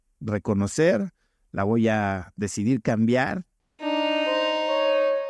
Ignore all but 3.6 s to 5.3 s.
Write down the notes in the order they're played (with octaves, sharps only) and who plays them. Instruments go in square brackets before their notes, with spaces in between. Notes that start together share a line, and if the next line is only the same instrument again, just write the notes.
[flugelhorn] D4 [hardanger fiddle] D#4
[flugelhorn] C5
C#5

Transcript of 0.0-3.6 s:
reconocer, la voy a decidir cambiar,